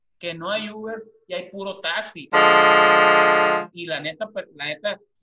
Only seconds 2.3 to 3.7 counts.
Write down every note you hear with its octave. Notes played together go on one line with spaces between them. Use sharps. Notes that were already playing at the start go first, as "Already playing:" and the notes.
D3 F3 G#3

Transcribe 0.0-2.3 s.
que no hay Ubers y hay puro taxi.